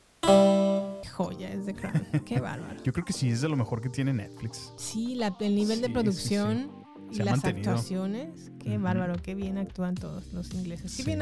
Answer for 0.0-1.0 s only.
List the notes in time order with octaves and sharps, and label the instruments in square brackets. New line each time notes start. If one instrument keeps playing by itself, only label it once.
[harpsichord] G3 E4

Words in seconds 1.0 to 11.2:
joya es The Crown. Qué bárbaro. Yo creo que sí es de lo mejor que tiene Netflix. Sí, la- el nivel de producción y las mantenido. actuaciones. Qué Ujú. bárbaro, qué bien actúan todos los ingleses. Qué Sí. bien